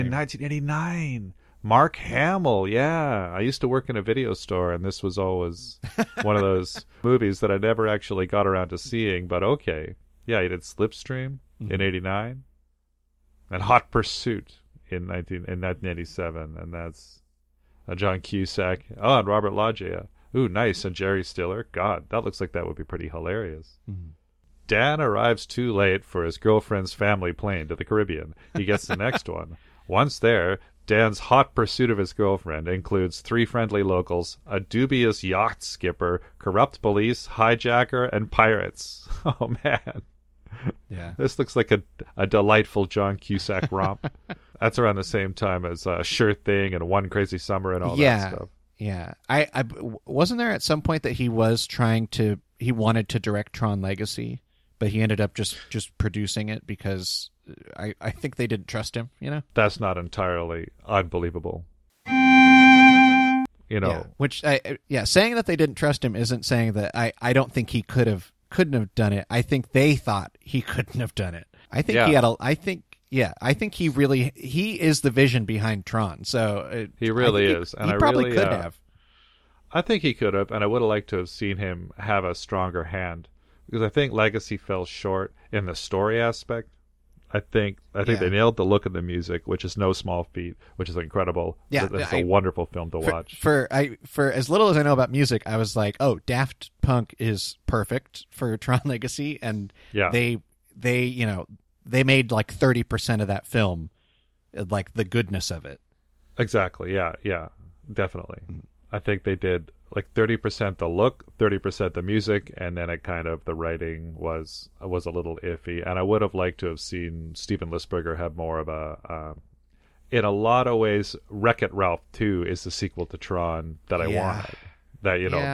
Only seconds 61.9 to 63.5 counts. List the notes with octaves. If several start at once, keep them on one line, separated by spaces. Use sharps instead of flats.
C4 G5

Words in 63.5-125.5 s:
You know, yeah. Which I I- yeah, saying that they didn't trust him isn't saying that I I don't think he could have couldn't have done it. I think they thought he couldn't have done it. I think he had a. I think yeah, I think he really he is the vision behind Tron. So it, He really is, He, and he I probably really, could uh, have. I think he could have, and I would have liked to have seen him have a stronger hand because I think Legacy fell short in the story aspect. I think I think Yeah. they nailed the look of the music, which is no small feat, which is incredible. Yeah, it's a wonderful film to for, watch. for I for as little as I know about music, I was like, oh, Daft Punk is perfect for Tron Legacy, and Yeah. they they you know they made like thirty percent of that film, uh, like the goodness of it. Exactly. Yeah. Yeah. Definitely. I think they did like thirty percent the look, thirty percent the music, and then it kind of the writing was was a little iffy. And I would have liked to have seen Steven Lisberger have more of a. Um, in a lot of ways, Wreck It Ralph Two is the sequel to Tron that I Yeah. wanted. That you know Yeah.